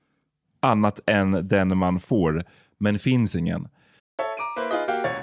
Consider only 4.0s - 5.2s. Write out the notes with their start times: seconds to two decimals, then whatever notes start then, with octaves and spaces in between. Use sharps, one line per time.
4.19 A4 C#5 E5
4.37 A#5 D6 D7 D#7
4.56 A#3 E4 B4 C5
4.71 D#4 F4 G#4 B4 D#5
4.88 A#3 F#4 G4 F5 G5
5.04 E1 C#2 C#5 A6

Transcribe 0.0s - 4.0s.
annat än den man får, men finns ingen.